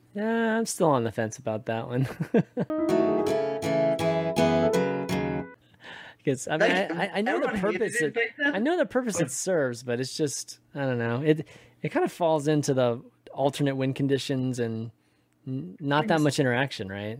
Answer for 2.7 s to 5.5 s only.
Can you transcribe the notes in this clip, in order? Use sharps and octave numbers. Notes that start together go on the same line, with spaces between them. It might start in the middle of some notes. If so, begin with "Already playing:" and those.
Already playing: D#4
E4
D#3 F#3 A3 F#4
F#4
G#4
G#4
C#3 E3 A3 C#4 A4
C#3 E3 A3 C#4
F#2 E3 B3 E4 G#4
F#2 E3 B3 E4 G#4
A4
D#2 C#3 F#3 B4
D#2 C#3 F#3